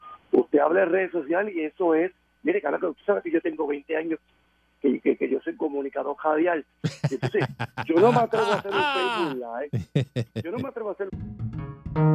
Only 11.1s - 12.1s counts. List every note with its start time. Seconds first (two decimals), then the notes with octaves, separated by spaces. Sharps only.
11.12 F#2
11.20 G#2
11.39 A2
11.53 D#3
11.58 C#3
11.86 C#3
11.96 D#3